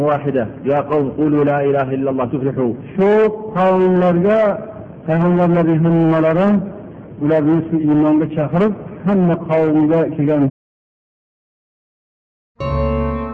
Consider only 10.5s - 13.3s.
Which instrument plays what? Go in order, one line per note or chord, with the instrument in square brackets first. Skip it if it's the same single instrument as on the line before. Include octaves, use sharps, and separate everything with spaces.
[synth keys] C#2 C#3 [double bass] A3 A#3 [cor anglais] C4 [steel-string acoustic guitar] C#5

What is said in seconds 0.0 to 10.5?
واحدة يا قوم قولوا لا إله إلا الله تفلحوا. شوف قول الأرجاء فهم الذي هم مرران ولا بيسي إيمان بشهر هم قوم لا كيان